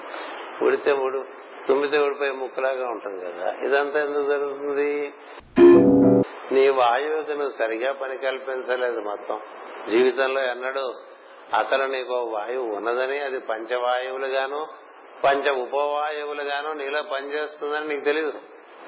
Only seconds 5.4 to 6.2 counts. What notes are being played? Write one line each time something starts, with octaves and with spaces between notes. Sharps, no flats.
C#2 F4
B2 G3 B3 E4
C#2
B2 G3 B3 E4